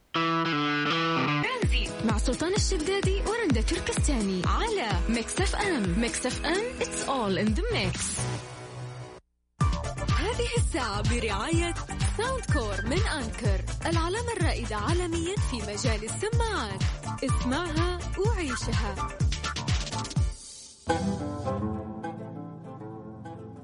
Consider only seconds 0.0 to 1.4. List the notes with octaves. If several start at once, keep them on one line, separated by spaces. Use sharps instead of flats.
E3
E3
D3
D3
E3
C3
D3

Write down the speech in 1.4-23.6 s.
مع سلطان الشدادي ورندا تركستاني على Mix FM Mix FM it's all in the mix. هذه الساعة برعاية Soundcore من Anker العلامة الرائدة عالميا في مجال السماعات. اسمعها وعيشها.